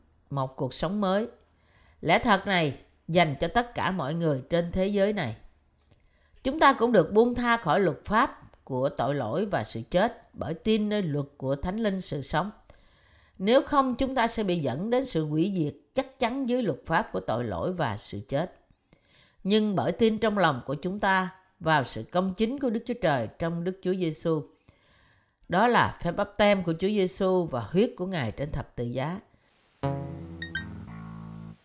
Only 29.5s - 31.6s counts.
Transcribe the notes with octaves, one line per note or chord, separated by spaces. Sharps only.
F2 C#3 E3
A#6
E2 G#2 G6 A#6
A1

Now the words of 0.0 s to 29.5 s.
một cuộc sống mới. Lẽ thật này dành cho tất cả mọi người trên thế giới này. Chúng ta cũng được buông tha khỏi luật pháp của tội lỗi và sự chết bởi tin nơi luật của Thánh Linh sự sống. Nếu không chúng ta sẽ bị dẫn đến sự hủy diệt chắc chắn dưới luật pháp của tội lỗi và sự chết. Nhưng bởi tin trong lòng của chúng ta vào sự công chính của Đức Chúa Trời trong Đức Chúa Giêsu, đó là phép bắp tem của Chúa Giêsu và huyết của Ngài trên thập tự giá.